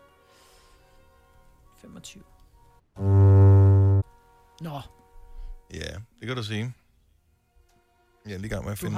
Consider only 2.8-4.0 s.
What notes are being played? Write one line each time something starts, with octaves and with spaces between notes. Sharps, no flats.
G2